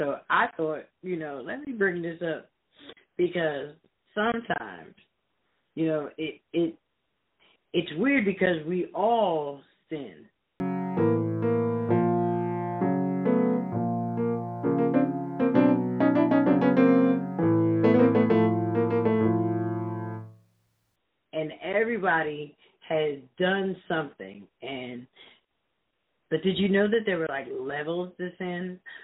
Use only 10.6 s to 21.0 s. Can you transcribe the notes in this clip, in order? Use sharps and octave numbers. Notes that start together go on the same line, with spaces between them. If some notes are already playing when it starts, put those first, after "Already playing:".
Already playing: C#3 F#3
A2 E3 A#3
A#3
A#2 F3
C#3 F#3
A3 B3
A#2 F3
A#3
C#3 F3 A#3
A#3
C4 D4
A#3 C4
B2 F#3 C4 D4
C#4 D#4
D4 E4
C#4 D#4
C#3 F#3 C4 D4
B3 C#4
A#3 C4
A2 E3
A3 B3
B3
A#3 C4
A3 B3
A2 F3 A3
A#3
A#3
A3
A2 F3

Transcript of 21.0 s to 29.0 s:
and everybody has done something and but did you know that there were like levels to sin?